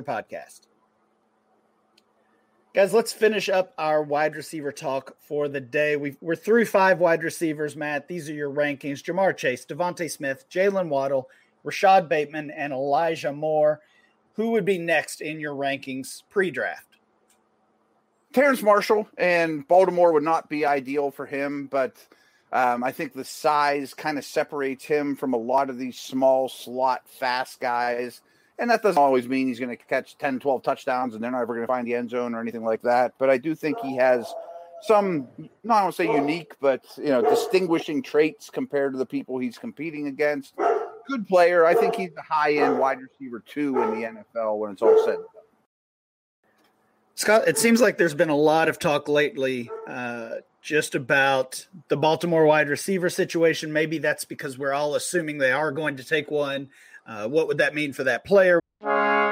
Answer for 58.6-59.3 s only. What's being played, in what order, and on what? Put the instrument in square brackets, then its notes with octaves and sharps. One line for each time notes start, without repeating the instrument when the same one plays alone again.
[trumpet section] G#3 C#4 G#4 C#5 F5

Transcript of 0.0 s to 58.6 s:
podcast. Guys, let's finish up our wide receiver talk for the day. we are through five wide receivers, Matt. These are your rankings Ja'Marr Chase, DeVonta Smith, Jaylen Waddle, Rashod Bateman, and Elijah Moore who would be next in your rankings pre-draft? Terrace Marshall and Baltimore would not be ideal for him, but um, I think the size kind of separates him from a lot of these small slot fast guys. And that doesn't always mean he's going to catch 10, 12 touchdowns and they're never going to find the end zone or anything like that. But I do think he has some, not want to say unique, but you know, distinguishing traits compared to the people he's competing against good player. I think he's a high end wide receiver two in the NFL when it's all said. Scott, it seems like there's been a lot of talk lately uh, just about the Baltimore wide receiver situation. Maybe that's because we're all assuming they are going to take one. Uh, what would that mean for that player?